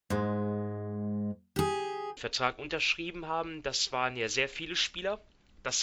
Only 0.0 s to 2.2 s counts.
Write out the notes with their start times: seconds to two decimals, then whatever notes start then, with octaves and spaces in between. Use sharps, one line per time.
0.10 G#2 G#3
1.56 G4 G#4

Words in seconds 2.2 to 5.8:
Vertrag unterschrieben haben. Das waren ja sehr viele Spieler. Das